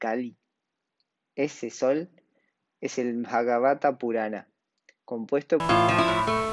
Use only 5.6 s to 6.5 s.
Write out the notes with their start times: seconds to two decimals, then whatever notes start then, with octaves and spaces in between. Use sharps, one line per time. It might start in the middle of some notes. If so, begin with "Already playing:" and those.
Already playing: E3
5.69 A2 F4
5.88 F3
5.98 E4
6.08 A2
6.27 A3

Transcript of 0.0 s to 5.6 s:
Kali. Ese sol es el Bhagavata Purana, compuesto